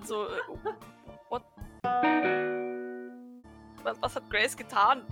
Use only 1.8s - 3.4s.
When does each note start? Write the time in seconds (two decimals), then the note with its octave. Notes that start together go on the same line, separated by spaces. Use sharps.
1.84 B3
2.03 D#4 D5 A#5
2.23 F#4 D5